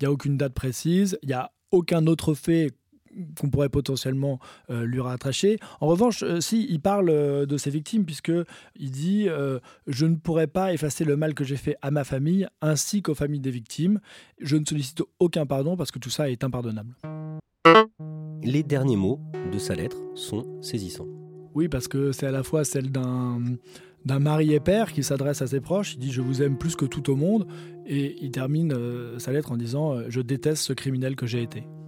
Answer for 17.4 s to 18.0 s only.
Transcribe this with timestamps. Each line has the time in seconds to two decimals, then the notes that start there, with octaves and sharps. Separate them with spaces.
17.65 E3
17.75 A3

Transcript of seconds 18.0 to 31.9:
Les derniers mots de sa lettre sont saisissants. Oui, parce que c'est à la fois celle d'un d'un mari et père qui s'adresse à ses proches. Il dit Je vous aime plus que tout au monde. Et il termine sa lettre en disant Je déteste ce criminel que j'ai été